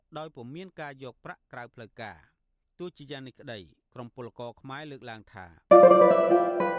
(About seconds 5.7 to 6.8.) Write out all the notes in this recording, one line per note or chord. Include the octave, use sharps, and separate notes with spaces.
F4 D5
C5
D5
B4
E5
F4 G5
B4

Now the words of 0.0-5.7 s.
ដោយពុំមានការយកប្រាក់ក្រៅផ្លូវការទោះជាយ៉ាងនេះក្តីក្រមពលករខ្មែរលើកឡើងថា